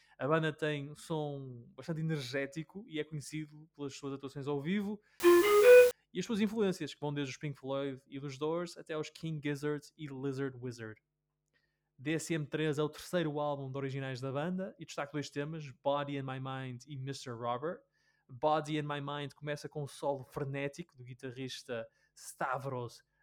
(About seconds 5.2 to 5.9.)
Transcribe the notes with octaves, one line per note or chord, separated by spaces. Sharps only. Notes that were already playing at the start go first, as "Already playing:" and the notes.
F4
G#4
B4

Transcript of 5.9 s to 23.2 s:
e as suas influências, que vão desde os Pink Floyd e dos Doors até aos King Gizzard e Lizard Wizard. DSM-3 é o terceiro álbum de originais da banda e destaca dois temas, Body and My Mind e Mr. Robert. Body and My Mind começa com um solo frenético do guitarrista Stavros